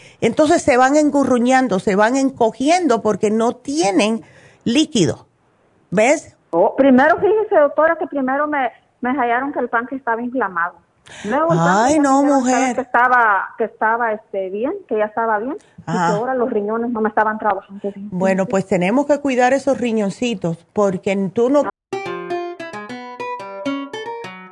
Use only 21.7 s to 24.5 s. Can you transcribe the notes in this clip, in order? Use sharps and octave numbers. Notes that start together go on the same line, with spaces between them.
G4
F3
F4
E4
G#3
B3
B4
G3
C#4
A4
A#4
F#3